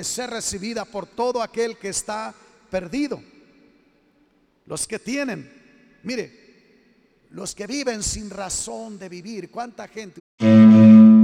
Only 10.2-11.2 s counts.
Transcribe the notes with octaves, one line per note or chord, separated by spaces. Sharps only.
A2
A2